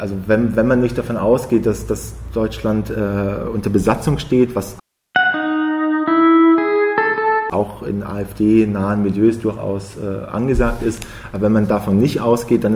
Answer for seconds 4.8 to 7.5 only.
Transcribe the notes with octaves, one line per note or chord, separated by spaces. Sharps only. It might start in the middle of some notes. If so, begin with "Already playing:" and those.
F#5
D#4
E4
G#4
A4
A4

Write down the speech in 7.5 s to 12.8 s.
auch in AfD-nahen Milieus durchaus äh, angesagt ist, aber wenn man davon nicht ausgeht, dann